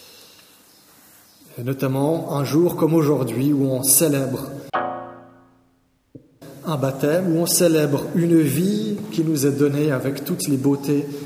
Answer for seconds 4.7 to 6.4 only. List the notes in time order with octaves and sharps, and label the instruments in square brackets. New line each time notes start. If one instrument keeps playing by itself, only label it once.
[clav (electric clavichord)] F2 A#2 C#5 D#5 F#5